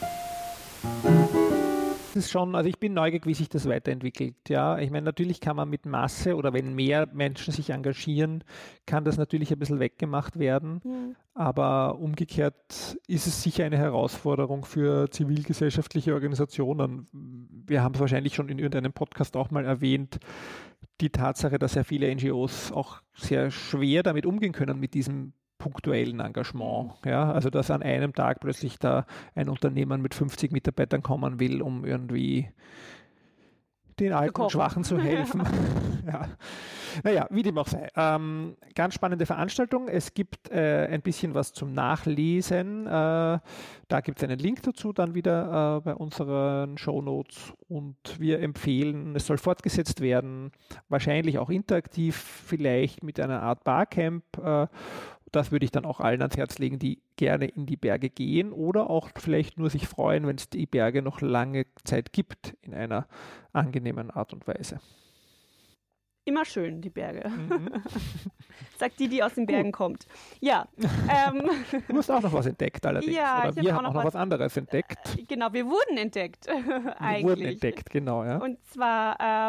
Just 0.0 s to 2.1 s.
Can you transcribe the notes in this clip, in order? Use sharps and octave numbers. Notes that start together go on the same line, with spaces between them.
F5
A#2
C#3 E3 A3 D4 F4 G#4
B3 E4 G#4 B4 C#5
D4 F#4 G4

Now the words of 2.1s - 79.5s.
ist schon, also ich bin neugierig, wie sich das weiterentwickelt. Ja, ich meine, natürlich kann man mit Masse oder wenn mehr Menschen sich engagieren, kann das natürlich ein bisschen weggemacht werden. Mhm. Aber umgekehrt ist es sicher eine Herausforderung für zivilgesellschaftliche Organisationen. Wir haben es wahrscheinlich schon in irgendeinem Podcast auch mal erwähnt, die Tatsache, dass sehr viele NGOs auch sehr schwer damit umgehen können mit diesem punktuellen Engagement. Ja, also dass an einem Tag plötzlich da ein Unternehmen mit 50 Mitarbeitern kommen will, um irgendwie den Alten und Schwachen zu helfen. ja. Naja, wie dem auch sei. Ähm, ganz spannende Veranstaltung. Es gibt äh, ein bisschen was zum Nachlesen. Äh, da gibt es einen Link dazu dann wieder äh, bei unseren Show Notes und wir empfehlen, es soll fortgesetzt werden, wahrscheinlich auch interaktiv, vielleicht mit einer Art Barcamp äh, das würde ich dann auch allen ans Herz legen, die gerne in die Berge gehen oder auch vielleicht nur sich freuen, wenn es die Berge noch lange Zeit gibt in einer angenehmen Art und Weise. Immer schön, die Berge. Mhm. Sagt die, die aus den Bergen kommt. Ja. Ähm, du hast auch noch was entdeckt allerdings. Ja, oder wir haben auch noch, was, was, anderes entdeckt. Äh, genau, wir wurden entdeckt. eigentlich. Wir wurden entdeckt, genau. Ja. Und zwar